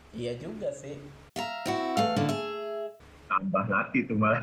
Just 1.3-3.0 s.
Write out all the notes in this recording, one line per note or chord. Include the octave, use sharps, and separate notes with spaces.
E5 F5 A#5
C4 E4 F#4
E2 A3 F5
D2 D3 A#3 C#4 E4
G#4 E5